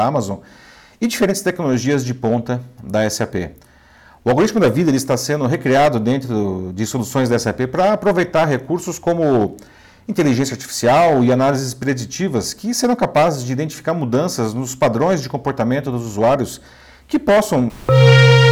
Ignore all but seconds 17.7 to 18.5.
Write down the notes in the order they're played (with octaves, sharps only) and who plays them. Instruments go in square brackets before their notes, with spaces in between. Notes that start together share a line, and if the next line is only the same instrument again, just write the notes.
[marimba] C3 [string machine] A#4